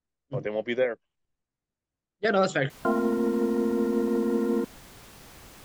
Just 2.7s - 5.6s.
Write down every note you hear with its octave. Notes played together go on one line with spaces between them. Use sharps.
A3 A#3 C4 F4 A#4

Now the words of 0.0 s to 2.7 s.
but they won't be there. Yeah, no, that's fair.